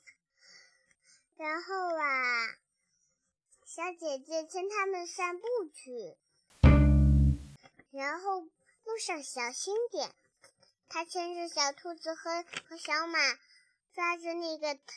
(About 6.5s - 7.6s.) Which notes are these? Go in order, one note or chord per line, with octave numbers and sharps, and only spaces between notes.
C#2 G#3 D4